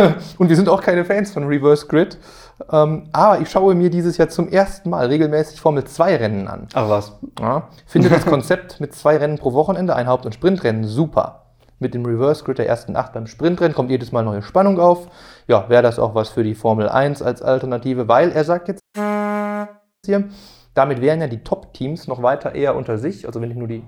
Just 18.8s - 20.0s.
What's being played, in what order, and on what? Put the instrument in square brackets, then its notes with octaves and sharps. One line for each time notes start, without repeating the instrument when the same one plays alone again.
[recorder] G#3